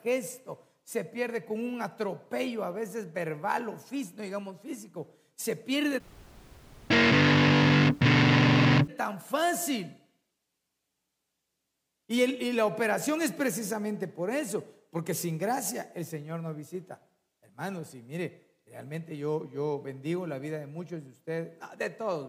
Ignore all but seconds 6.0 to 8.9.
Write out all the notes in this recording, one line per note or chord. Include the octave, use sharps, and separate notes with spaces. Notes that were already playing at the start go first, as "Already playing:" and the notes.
A#3 E4
D3 B3
B2 D3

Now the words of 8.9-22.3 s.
tan fácil. Y, y la operación es precisamente por eso, porque sin gracia el Señor no visita. Hermanos, y mire, Realmente yo, yo bendigo la vida de muchos de ustedes, de todos,